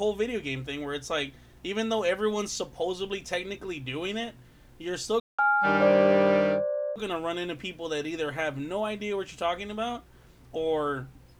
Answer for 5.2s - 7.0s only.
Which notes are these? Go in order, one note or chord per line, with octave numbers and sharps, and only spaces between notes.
G#5 F6
G2 D#3 G3
C5 D5